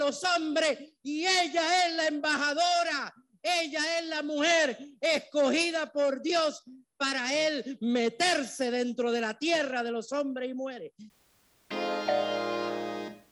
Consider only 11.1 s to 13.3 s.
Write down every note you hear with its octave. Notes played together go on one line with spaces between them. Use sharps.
F2 G#3 D#4 F4
A#1 A#2 D5 D#5 F#5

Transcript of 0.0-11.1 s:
los hombres y ella es la embajadora, ella es la mujer escogida por Dios para él meterse dentro de la tierra de los hombres y mujeres